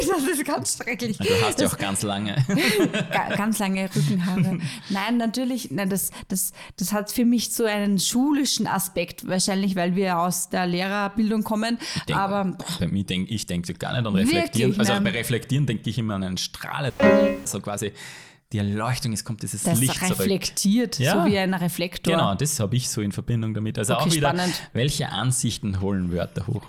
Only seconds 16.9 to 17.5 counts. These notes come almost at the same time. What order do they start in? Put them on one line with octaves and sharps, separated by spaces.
C#4 G#3 G3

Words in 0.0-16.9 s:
das ist ganz schrecklich. Du hast ja auch ganz lange. Ga- ganz lange Rückenhaare. Nein, natürlich, nein, das, das, das hat für mich so einen schulischen Aspekt, wahrscheinlich, weil wir aus der Lehrerbildung kommen. Denk, aber bei mir denk, ich denke gar nicht an Reflektieren. Wirklich, also nein. bei Reflektieren denke ich immer an einen Strahl,